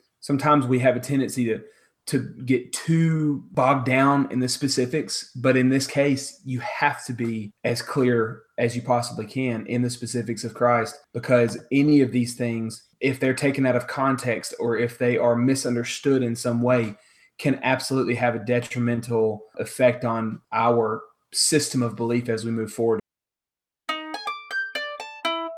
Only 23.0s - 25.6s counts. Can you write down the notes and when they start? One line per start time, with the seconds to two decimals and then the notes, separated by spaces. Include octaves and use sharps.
23.89 D#4
24.14 G#5
24.27 D6
24.51 G6
24.75 D5
25.00 A5
25.25 E4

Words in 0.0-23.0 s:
sometimes we have a tendency to to get too bogged down in the specifics. But in this case, you have to be as clear as you possibly can in the specifics of Christ, because any of these things, if they're taken out of context or if they are misunderstood in some way, can absolutely have a detrimental effect on our system of belief as we move forward